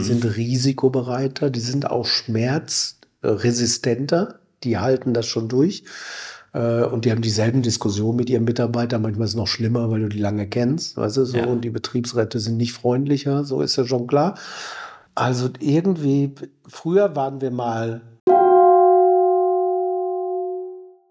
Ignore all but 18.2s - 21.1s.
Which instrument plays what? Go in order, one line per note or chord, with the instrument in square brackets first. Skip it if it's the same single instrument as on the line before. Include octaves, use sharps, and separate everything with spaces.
[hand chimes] F#4 F5 G5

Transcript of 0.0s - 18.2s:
sind risikobereiter, die sind auch schmerzresistenter, die halten das schon durch. Äh, und die haben dieselben Diskussionen mit ihren Mitarbeitern. Manchmal ist es noch schlimmer, weil du die lange kennst, weißt du, so. Ja. Und die Betriebsräte sind nicht freundlicher, so ist ja schon klar. Also irgendwie, früher waren wir mal